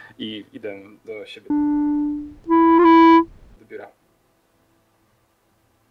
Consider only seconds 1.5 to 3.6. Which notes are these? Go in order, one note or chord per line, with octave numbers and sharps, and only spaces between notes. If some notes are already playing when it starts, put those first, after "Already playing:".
Already playing: D4
E4
F4
E4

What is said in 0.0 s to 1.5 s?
I idę do siebie